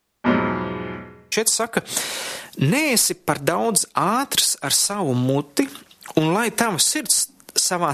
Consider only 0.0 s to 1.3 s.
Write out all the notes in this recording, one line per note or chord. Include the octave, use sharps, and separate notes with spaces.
E2 G#2 B2 F3 F#3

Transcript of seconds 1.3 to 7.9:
4 saka, neesi par daudz ātrs ar savu muti, un lai tava sirds savā